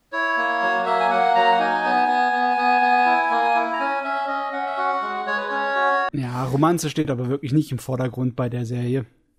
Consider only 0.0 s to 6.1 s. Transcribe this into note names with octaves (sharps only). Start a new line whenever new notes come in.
E4 C#5
A#3
F#3
A#3 E5
G#5
A#3 F#5
F#3 A#5
F#5
D#4 G#5
B3
B3
B3
B3
B3
E4
A#3
E4
A#5
C#4 G#5
C#4 E5
C#4 D#5
C#4 F#5
E5
F#4 F#5
G#3
G#3 C#5
B4
C#4 C#5
F#4